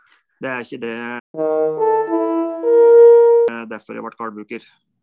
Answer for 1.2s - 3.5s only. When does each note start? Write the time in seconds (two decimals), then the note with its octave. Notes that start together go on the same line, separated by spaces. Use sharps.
1.36 D#3
1.78 A4
2.09 E4
2.64 A#4